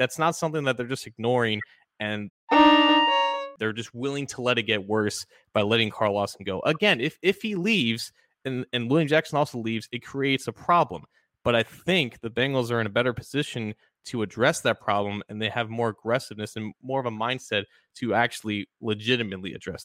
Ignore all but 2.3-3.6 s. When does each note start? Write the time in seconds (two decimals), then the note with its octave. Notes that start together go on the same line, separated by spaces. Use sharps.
2.51 D4 D#4 A#5
3.09 C#5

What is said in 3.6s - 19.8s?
they're just willing to let it get worse by letting Carl Lawson go. Again, if if he leaves and and William Jackson also leaves, it creates a problem. But I think the Bengals are in a better position to address that problem and they have more aggressiveness and more of a mindset to actually legitimately address